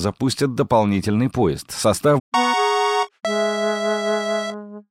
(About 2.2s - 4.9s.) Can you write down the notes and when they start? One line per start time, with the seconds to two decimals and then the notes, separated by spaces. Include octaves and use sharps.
2.34 B3 F#5 A#5 C#6
2.56 G#4
3.25 G#3 E5